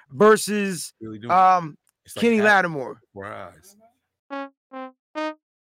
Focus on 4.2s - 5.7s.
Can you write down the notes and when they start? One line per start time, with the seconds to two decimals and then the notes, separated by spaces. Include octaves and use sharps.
4.31 C#4
4.73 C4
5.16 D#4